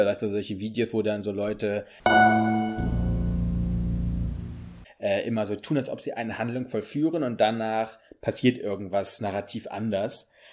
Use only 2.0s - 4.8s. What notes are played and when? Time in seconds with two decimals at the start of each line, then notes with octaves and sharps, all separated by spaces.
2.06 A2 F#5
2.77 D1 A#1 F2